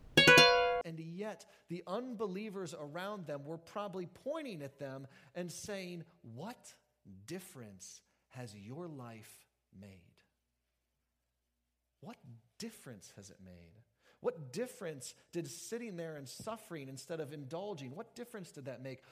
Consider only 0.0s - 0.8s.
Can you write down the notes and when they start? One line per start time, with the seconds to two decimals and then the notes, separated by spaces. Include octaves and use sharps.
0.17 C#5
0.27 B4
0.38 F5